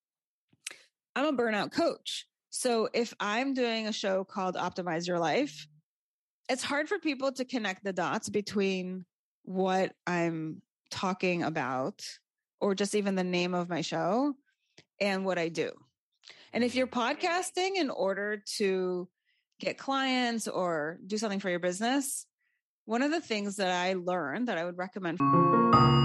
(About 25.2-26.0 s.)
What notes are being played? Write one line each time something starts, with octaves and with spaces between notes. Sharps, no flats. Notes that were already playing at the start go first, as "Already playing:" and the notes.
Already playing: C#3 C#6
F3
A#3
C#2 D#6